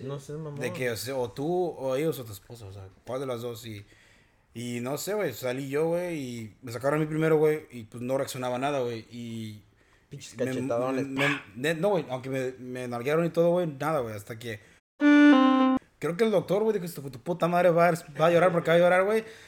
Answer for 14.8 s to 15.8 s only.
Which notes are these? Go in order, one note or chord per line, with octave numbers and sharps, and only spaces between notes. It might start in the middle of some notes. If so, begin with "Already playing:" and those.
D4
C4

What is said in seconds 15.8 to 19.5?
creo que el doctor, güey, dijo, "Hijo de tu puta madre va a, va a llorar porque va a llorar, güey.